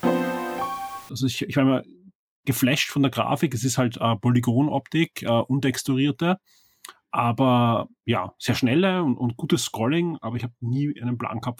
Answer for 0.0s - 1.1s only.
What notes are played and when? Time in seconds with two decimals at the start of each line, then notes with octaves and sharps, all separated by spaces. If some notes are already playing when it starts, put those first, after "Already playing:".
0.03 F3 B3 C4 D4 C5
0.58 G5 C#6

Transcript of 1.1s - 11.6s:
Also ich, ich war immer geflasht von der Grafik. Es ist halt uh, Polygonoptik, uh, untexturierte, aber ja, sehr schnelle und, und gutes Scrolling, aber ich habe nie einen Plan gehabt,